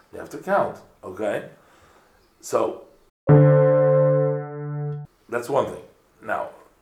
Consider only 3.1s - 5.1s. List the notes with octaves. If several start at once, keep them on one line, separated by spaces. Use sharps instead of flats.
D3 C5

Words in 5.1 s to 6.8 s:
that's one thing. Now,